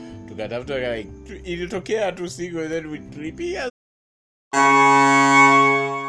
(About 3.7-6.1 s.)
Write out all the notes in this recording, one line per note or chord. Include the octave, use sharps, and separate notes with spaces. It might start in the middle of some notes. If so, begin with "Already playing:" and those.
C#3 C#6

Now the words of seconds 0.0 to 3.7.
tukatafuta ilitokea tu siku alafu